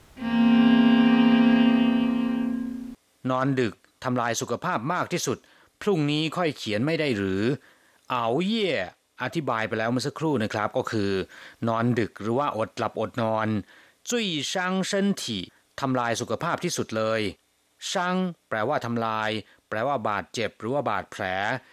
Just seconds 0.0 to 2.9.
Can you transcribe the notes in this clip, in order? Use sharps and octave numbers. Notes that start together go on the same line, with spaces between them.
E2 A#3 C4